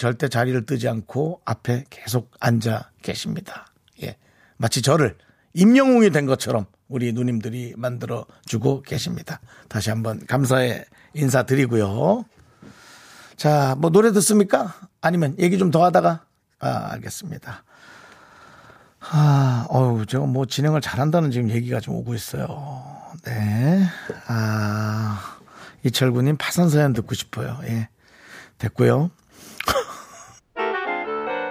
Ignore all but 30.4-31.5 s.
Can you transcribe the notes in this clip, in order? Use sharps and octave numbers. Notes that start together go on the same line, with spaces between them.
A3 E4 F#4 G4 A#4
F#4 G4
G#3 C4 D4 F4 G#4 F5
D2 A4
F#3 A#3 D4 B4 C5 F#5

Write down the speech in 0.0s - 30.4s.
절대 자리를 뜨지 않고 앞에 계속 앉아 계십니다. 예. 마치 저를 임영웅이 된 것처럼 우리 누님들이 만들어 주고 계십니다. 다시 한번 감사의 인사드리고요. 자, 뭐 노래 듣습니까? 아니면 얘기 좀더 하다가 아, 알겠습니다. 아, 어우, 제가 뭐 진행을 잘한다는 지금 얘기가 좀 오고 있어요. 네. 아, 이철구님 파산서연 듣고 싶어요. 예. 됐고요.